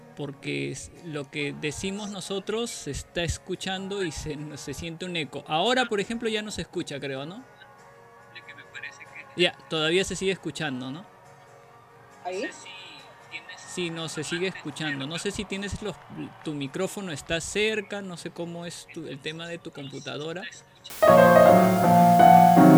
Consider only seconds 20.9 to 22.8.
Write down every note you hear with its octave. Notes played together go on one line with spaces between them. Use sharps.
D#5
A#2 F3 C#5
C5
C#5
D#5
A2 F#3 F5
A#2 F3
A#2 F3 F#5
C3 D#3 F#3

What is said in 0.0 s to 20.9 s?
porque es- lo que decimos nosotros se está escuchando y se, se siente un eco. Ahora, por ejemplo, ya no se escucha, creo, ¿no? Ya, todavía se sigue escuchando, ¿no? ¿Ahí? Sí, no, se sigue escuchando. No sé si tienes los, tu micrófono está cerca, no sé cómo es tu- el tema de tu computadora.